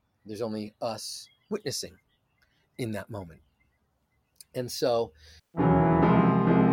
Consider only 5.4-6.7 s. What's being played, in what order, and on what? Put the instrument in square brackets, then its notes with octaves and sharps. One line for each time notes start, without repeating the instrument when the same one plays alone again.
[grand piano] E1 D#2 C#3 F#3 [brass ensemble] E3
[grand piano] C2 C3 F3 G#3
C2 C3 F3 G#3